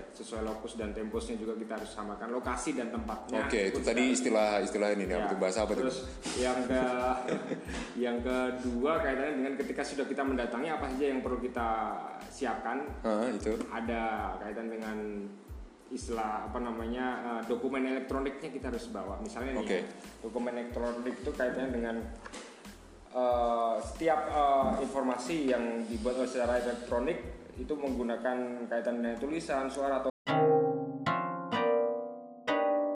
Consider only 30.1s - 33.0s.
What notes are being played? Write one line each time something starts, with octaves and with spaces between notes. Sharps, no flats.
C3 D#3 C#4 D#5 B5
F3 C#4 F4 F#4 E5
A#3 B3 B4 D5 G5 A#5
D4 D#4 G4 B4 C#5 D#5